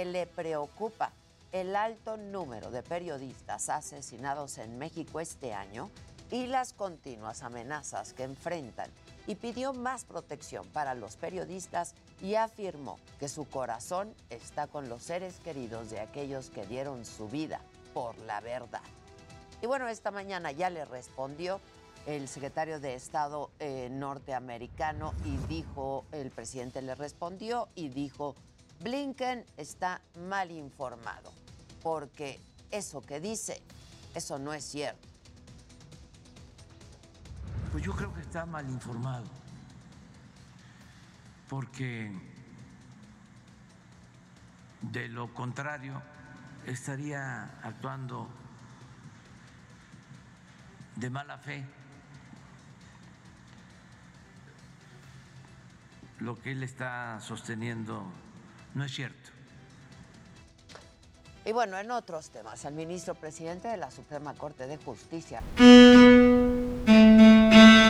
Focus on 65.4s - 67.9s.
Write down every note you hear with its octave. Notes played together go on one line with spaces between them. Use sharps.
B3
A3
A3
A3